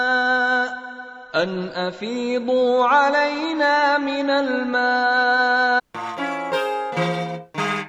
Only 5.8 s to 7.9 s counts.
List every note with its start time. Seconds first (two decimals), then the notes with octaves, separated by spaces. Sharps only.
5.94 A2
6.17 F2 C#4 E4
6.52 G#4 A#4 C5
6.92 E3 A#3
7.54 D#3 G3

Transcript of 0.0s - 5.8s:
أن أفيضوا علينا من الماء